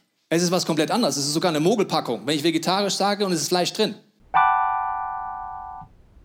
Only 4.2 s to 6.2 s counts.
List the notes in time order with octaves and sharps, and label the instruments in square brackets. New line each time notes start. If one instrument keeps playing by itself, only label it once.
[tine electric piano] F#5 G5 A5 B5 D6 F#6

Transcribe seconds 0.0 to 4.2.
Es ist was komplett anderes. Es ist sogar eine Mogelpackung. Wenn ich vegetarisch sage und es ist Fleisch drin,